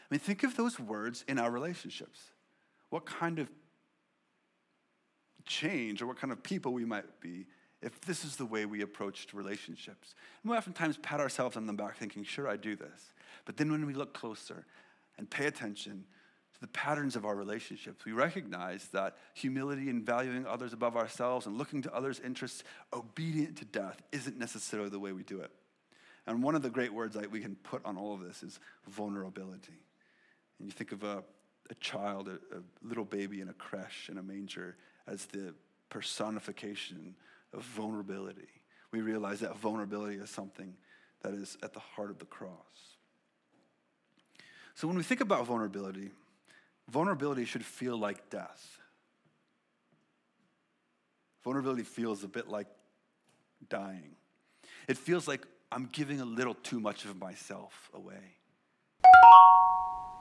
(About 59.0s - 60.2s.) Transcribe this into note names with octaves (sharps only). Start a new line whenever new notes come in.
F#5
F6
A#5
C#6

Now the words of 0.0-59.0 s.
I mean, think of those words in our relationships. What kind of change or what kind of people we might be if this is the way we approached relationships. And we oftentimes pat ourselves on the back thinking, sure, I do this. But then when we look closer and pay attention, the patterns of our relationships. We recognize that humility and valuing others above ourselves and looking to others' interests, obedient to death, isn't necessarily the way we do it. And one of the great words that we can put on all of this is vulnerability. And you think of a, a child, a, a little baby in a creche, in a manger, as the personification of vulnerability. We realize that vulnerability is something that is at the heart of the cross. So when we think about vulnerability, Vulnerability should feel like death. Vulnerability feels a bit like dying. It feels like I'm giving a little too much of myself away.